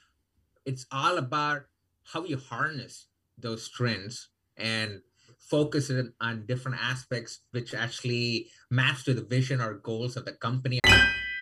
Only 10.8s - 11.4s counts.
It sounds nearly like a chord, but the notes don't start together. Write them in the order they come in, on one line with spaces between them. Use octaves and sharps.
B6 F#7 D#7 G6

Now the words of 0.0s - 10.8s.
It's all about how you harness those strengths and focus on different aspects which actually match to the vision or goals of the company